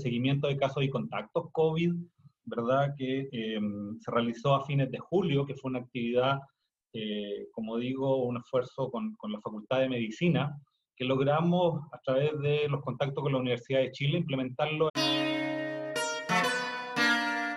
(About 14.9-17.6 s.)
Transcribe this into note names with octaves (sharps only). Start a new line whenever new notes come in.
C#3 D#4
A#4
F3 A3
B3 B4
A#3 D4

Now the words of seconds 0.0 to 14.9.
seguimiento de casos y contactos COVID, ¿verdad? Que eh, se realizó a fines de julio, que fue una actividad, como digo, un esfuerzo con, con, la Facultad de Medicina, que logramos a través de los contactos con la Universidad de Chile implementarlo